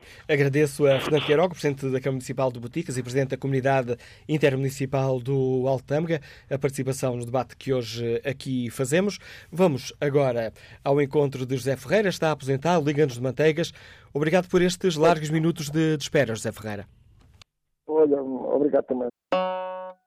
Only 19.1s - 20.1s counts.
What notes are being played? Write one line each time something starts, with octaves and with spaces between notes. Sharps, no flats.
F#3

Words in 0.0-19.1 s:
Agradeço a Fernando Queiroga, Presidente da Câmara Municipal de Boticas e Presidente da Comunidade Intermunicipal do Alto Tâmega, a participação no debate que hoje aqui fazemos. Vamos agora ao encontro de José Ferreira, está aposentado, Liga-nos de Manteigas. Obrigado por estes largos minutos de, de espera, José Ferreira. Olha, obrigado também.